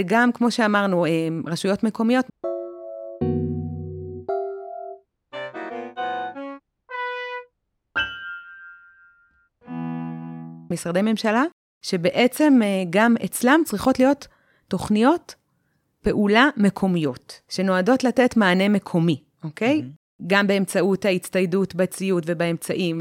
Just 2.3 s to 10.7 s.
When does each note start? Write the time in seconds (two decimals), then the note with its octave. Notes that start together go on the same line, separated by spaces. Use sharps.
2.44 F4 C#5 E5
3.21 F#2 D#3 A#3 B3 F#4
4.29 G4 E5 F5
5.33 C3 D5
5.54 F#3 G3 A#3 D#4 E4 F#4
5.70 A#2 A#3 B3
5.97 A2 F3 B3 C5 F#5
6.36 C#4
6.91 B4
7.96 F6 G6 E7 F#7
9.64 E3 B3